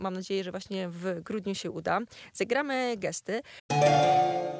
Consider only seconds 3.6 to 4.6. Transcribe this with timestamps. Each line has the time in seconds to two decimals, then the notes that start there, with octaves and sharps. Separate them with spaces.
3.70 D3 G#5
3.81 D5
3.86 F#2 F5
4.03 F3 F#5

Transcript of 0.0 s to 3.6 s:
Mam nadzieję, że właśnie w grudniu się uda. Zagramy gesty.